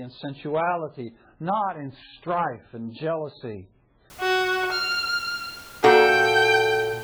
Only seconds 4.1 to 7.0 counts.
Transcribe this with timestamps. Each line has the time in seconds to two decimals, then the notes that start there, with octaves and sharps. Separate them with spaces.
4.20 F#4
4.72 F6
5.84 A#2 F#4 A4 G5